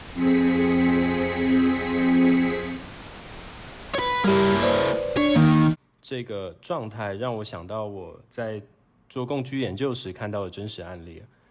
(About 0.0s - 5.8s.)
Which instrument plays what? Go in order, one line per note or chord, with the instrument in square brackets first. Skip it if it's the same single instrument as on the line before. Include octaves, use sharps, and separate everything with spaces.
[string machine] F2 C4 G#4 B6 C#7
[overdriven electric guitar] B4 C#5
[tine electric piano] G3 G4 [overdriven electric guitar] A#3 E4
[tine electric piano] B4 C5 D5
[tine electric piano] D4 D5 [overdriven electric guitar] C#5
[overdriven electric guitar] D#3 [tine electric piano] A#3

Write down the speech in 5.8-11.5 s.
这个状态，让我想到我在做共居研究时看到的真实案例。